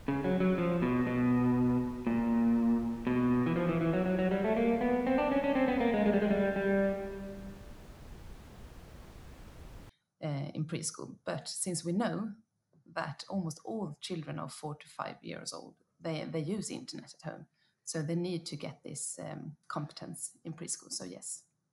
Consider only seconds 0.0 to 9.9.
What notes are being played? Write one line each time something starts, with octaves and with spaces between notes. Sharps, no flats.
C#3
F#3
F#3
F3
B2
B2
A#2
B2
E3
F3
E3
E3
F#3
F#3
F#3
G3
A3
A#3
B3
C4
D4
C#4
C#4
C4
B3
A#3
G#3
G#3
G3
G#3
G3
G3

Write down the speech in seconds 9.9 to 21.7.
uh, in preschool. But since we know that almost all children of four to five years old, they, they use internet at home. So they need to get this um, competence in preschool. So yes.